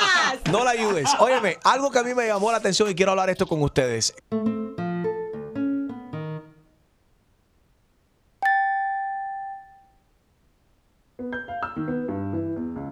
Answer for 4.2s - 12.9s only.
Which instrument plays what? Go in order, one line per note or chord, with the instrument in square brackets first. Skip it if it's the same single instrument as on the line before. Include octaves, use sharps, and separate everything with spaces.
[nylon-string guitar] A3
C4
F3
A4
D2
C#4
B3
D#3
[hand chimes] G5 A6
[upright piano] B3
G6
F5
E6
D#3
B3
G2
E3
E2
C#2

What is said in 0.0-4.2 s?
No la ayudes. Óyeme, algo que a mí me llamó la atención y quiero hablar esto con ustedes.